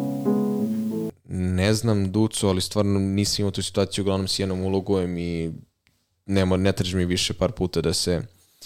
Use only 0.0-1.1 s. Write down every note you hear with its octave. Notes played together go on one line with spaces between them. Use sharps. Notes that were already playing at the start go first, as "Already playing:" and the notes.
Already playing: C#3 G#3 B3
G#3 B3
A2
E3 A3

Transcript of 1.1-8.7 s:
Ne znam Ducu, ali stvarno nisam imao tu situaciju, uglavnom s jednom ulogujem i nema, ne traži mi više par puta da se